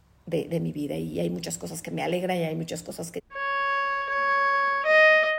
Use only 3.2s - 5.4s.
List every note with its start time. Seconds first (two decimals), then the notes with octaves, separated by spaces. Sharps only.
3.34 C#5
4.09 C#5
4.85 D#5